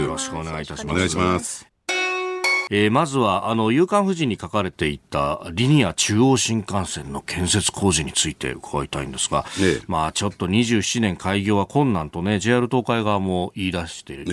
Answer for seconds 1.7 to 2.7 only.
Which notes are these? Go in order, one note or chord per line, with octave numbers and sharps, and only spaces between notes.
F#4
C#6